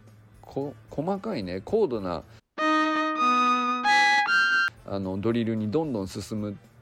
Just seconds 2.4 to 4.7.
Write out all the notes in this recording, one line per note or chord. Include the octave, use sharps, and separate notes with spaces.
D#4 D#5
B3 D#6
G#5 B6
F6 G6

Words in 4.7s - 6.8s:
あのドリルにどんどん進むっ